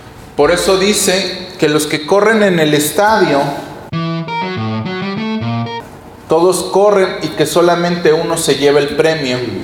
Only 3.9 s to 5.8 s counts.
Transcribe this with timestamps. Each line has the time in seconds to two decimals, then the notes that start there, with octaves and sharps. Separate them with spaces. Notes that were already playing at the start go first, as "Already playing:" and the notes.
3.93 E3
4.28 A#4
4.42 F#3
4.57 A2
4.86 F#3
5.02 G3
5.18 A3
5.41 A#2
5.66 A#4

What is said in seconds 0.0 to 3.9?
Por eso dice que los que corren en el estadio,